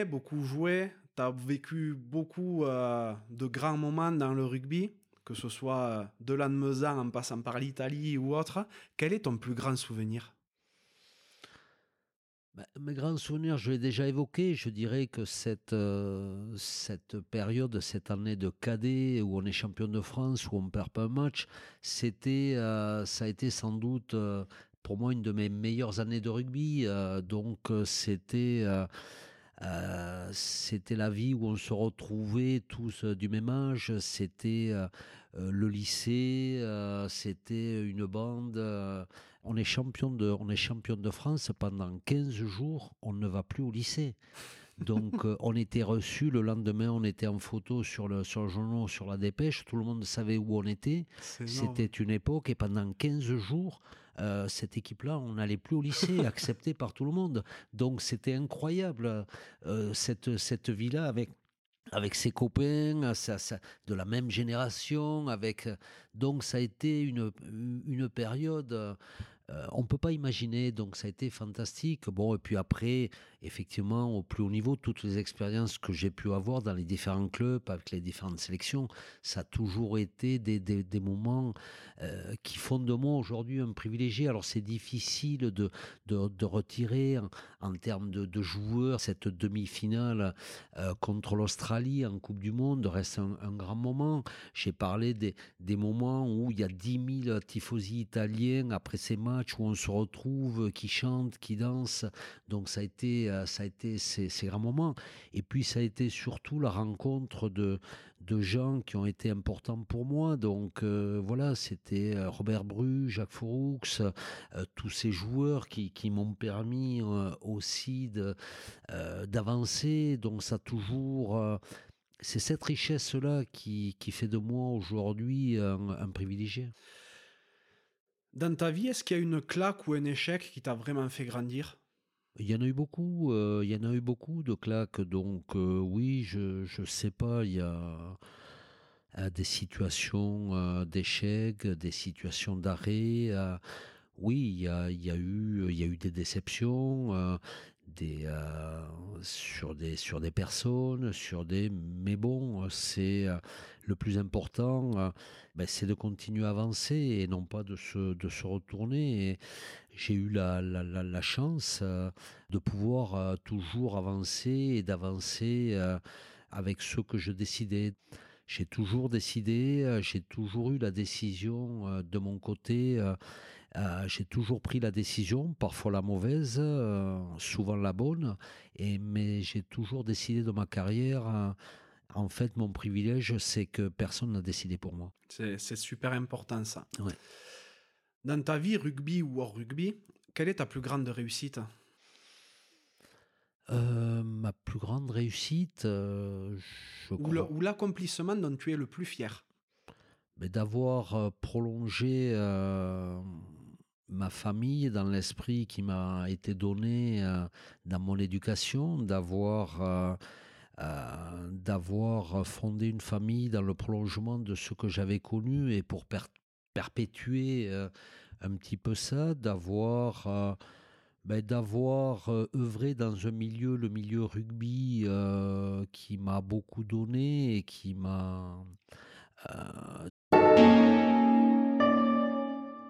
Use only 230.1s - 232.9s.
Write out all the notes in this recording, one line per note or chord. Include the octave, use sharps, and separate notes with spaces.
D#4 F#4 A4
A#3 C#4 D#4
D5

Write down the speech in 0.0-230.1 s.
beaucoup joué, tu as vécu beaucoup euh, de grands moments dans le rugby, que ce soit euh, de l'Anne-Mezan en passant par l'Italie ou autre. Quel est ton plus grand souvenir? Bah, mes grands souvenirs, je l'ai déjà évoqué. Je dirais que cette, euh, cette période, cette année de cadet où on est champion de France, où on perd pas un match, c'était, euh, ça a été sans doute pour moi une de mes meilleures années de rugby. donc c'était euh, c'était la vie où on se retrouvait tous euh, du même âge, c'était euh, le lycée, c'était une bande. on, est champion de, on est champion de France pendant 15 jours, on ne va plus au lycée. Donc on était reçu le lendemain, on était en photo sur le, sur le journal, sur la dépêche, tout le monde savait où on était. C'était une époque et pendant 15 jours, euh, cette équipe-là, on n'allait plus au lycée, acceptée par tout le monde. Donc c'était incroyable, euh, cette, cette vie-là avec avec ses copains, ça, de la même génération, avec donc ça a été une, une période euh, on ne peut pas imaginer, donc ça a été fantastique. Bon, et puis après, effectivement, au plus haut niveau, toutes les expériences que j'ai pu avoir dans les différents clubs, avec les différentes sélections, ça a toujours été des, moments euh, qui font de moi aujourd'hui un privilégié. Alors c'est difficile de, retirer en, termes de, joueurs cette demi-finale euh, contre l'Australie en Coupe du Monde, reste un, un grand moment. J'ai parlé des, des moments où il y a 10 000 tifosi italiens après ces matchs où on se retrouve, qui chante, qui danse. Donc ça a été, euh, ça a été ces, grands moments. Et puis ça a été surtout la rencontre de, de gens qui ont été importants pour moi. Donc euh, voilà, c'était euh, Robert Bru, Jacques Fouroux, tous ces joueurs qui, qui m'ont permis aussi d'avancer. Donc ça a toujours c'est cette richesse-là qui, qui, fait de moi aujourd'hui un privilégié. Dans ta vie, est-ce qu'il y a une claque ou un échec qui t'a vraiment fait grandir? Il y en a eu beaucoup, euh, il y en a eu beaucoup de claques, donc euh, oui, je ne sais pas, il y a euh, des situations d'échec, des situations d'arrêt. oui, il y a eu, il y a eu des déceptions, euh, sur, des, sur des personnes, sur des... Mais bon, c'est euh, le plus important, euh, ben, c'est de continuer à avancer et non pas de se, de se retourner. J'ai eu la, la, la, chance de pouvoir toujours avancer et d'avancer avec ce que je décidais j'ai toujours décidé, j'ai toujours eu la décision de mon côté euh, j'ai toujours pris la décision, parfois la mauvaise, euh, souvent la bonne, et, mais j'ai toujours décidé de ma carrière. Euh, en fait, mon privilège, c'est que personne n'a décidé pour moi. C'est super important ça. Dans ta vie, rugby ou hors rugby, quelle est ta plus grande réussite? Ma plus grande réussite, je Ou l'accomplissement dont tu es le plus fier? D'avoir prolongé ma famille, dans l'esprit qui m'a été donné euh, dans mon éducation, d'avoir euh, euh, d'avoir fondé une famille dans le prolongement de ce que j'avais connu et pour perpétuer un petit peu ça, d'avoir ben, d'avoir œuvré dans un milieu, le milieu rugby, qui m'a beaucoup donné et qui m'a euh,